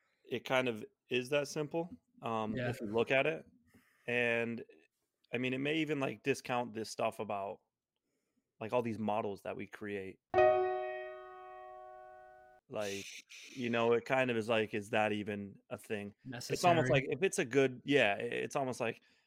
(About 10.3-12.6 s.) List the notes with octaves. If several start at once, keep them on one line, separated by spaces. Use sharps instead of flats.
F#4 D#5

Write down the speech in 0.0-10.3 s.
it kind of is that simple. Um, Yeah. if you look at it, and I mean, it may even like discount this stuff about like all these models that we create.